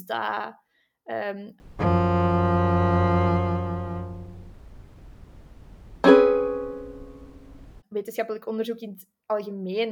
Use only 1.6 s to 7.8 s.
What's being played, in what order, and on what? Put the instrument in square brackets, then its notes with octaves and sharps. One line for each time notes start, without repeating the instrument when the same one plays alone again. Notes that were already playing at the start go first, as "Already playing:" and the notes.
[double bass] F#2 F3
[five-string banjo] C4 C#4 F#4 G#4 B4